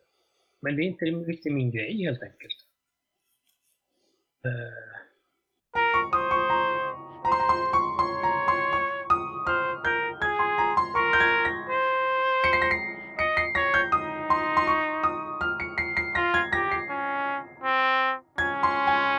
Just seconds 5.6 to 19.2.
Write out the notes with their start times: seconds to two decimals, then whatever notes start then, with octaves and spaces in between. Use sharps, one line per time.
5.75 A#4 A#5
5.94 C#6
6.13 C5 D#6
6.31 C#6
6.50 A#5
7.25 C5 A#5
7.32 C6
7.40 A#5
7.49 C6
7.73 C#6
7.99 C#5 C6
8.23 A#5
8.48 C6
8.73 C#6
9.10 D#6
9.47 C5 F6
9.85 A#4 G6
10.22 G#4 G#6
10.39 C6
10.58 A#5
10.77 C6
10.95 A#4 C#6
11.13 G6
11.20 G#6
11.45 A#6
11.69 C5
12.44 C#7
12.53 C7
12.62 A#6
12.71 C7
13.18 D#5 C#7
13.37 C7
13.55 C#5 A#6
13.74 G6
13.92 D#4 D#6
14.30 C6
14.57 C6
14.67 C#6
15.04 D#6
15.41 F6
15.60 C#7
15.78 C7
15.97 C7
16.15 F4 A#6
16.34 G#6
16.53 G4 A#6
16.71 C7
16.89 C#4
17.64 C4
18.38 C#4 G#6
18.63 C6
18.87 G#5